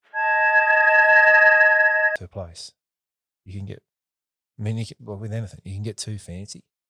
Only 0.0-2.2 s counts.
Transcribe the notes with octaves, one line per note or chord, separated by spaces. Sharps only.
D#5 A5 G#6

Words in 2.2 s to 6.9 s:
place. You can get, I mean, can, well, with anything, you can get too fancy,